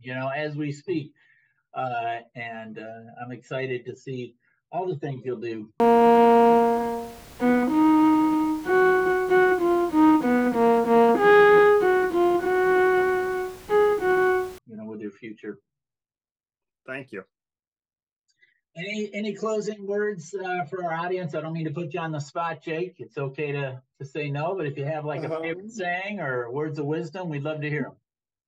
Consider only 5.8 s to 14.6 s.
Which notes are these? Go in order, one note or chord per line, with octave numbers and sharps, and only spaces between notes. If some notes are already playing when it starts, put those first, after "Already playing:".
Already playing: A#3
B3
D#4
F#4
F#4
F4
D#4
B3
A#3
A#3
G#4
F#4
F4
F#4
G#4
F#4